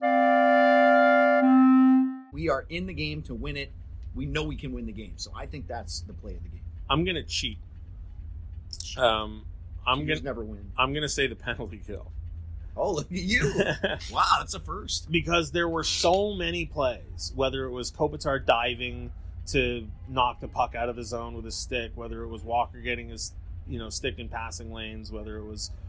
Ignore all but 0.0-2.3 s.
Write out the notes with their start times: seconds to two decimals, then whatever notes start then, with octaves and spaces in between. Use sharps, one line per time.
0.02 C4 D5 F5
1.41 C4